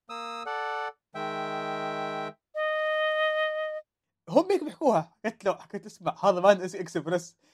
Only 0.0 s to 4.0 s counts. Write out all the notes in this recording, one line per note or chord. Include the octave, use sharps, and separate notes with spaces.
A#3 D#6 E6
A4 D5 F#5
D#3 G#3 E5 G5
D#5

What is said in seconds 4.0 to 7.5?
هم هيك بيحكوها. قلت له حكيت اسمع هذا باندا اكسبريس